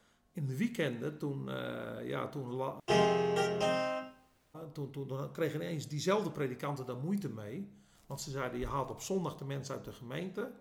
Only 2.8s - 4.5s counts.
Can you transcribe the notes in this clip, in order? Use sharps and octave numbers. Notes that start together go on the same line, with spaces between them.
F2 C3 D#3 G#3 F4 G#4
G4 A#4
C4 D#4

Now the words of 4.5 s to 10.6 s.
toen, toen, toen kregen ineens diezelfde predikanten daar moeite mee. Want ze zeiden, je haalt op zondag de mensen uit de gemeente.